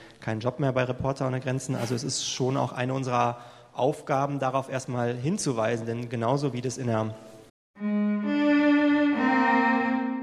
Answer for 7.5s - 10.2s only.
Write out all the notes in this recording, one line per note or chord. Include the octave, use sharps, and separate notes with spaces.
G#3
D4
A#3 C4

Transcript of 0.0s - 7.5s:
keinen Job mehr bei Reporter ohne Grenzen. Also es ist schon auch eine unserer Aufgaben, darauf erstmal hinzuweisen, denn genauso wie das in der,